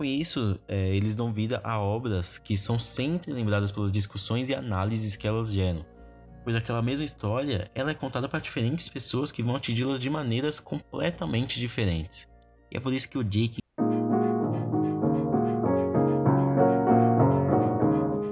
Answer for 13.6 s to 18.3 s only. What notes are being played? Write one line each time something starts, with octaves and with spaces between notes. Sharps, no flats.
A#2 G#3 D#4
A#2 G#3 F#4
A#1 G#2 D#3
G#2 D#3 G#3 F#4
D#2 C#3 A#3
A#2 G#3 F#4
F#2 F#3 C#4 G#4 C#5
C#2 C#3 A#3 D#4 G#4
C#2 C#3 F#3 C#4
A#2 F#3 C#4 F#4 A#4
A#1 A#2 A#3 F#4
F#1 F#2 C#3 F#3
A#1 G#2 F#3 A#3 F#4
D#2 C#3 G#3 D#4
G#3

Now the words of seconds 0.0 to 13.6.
isso, é, eles dão vida a obras que são sempre lembradas pelas discussões e análises que elas geram, pois aquela mesma história ela é contada para diferentes pessoas que vão atingi-las de maneiras completamente diferentes. E é por isso que o Jake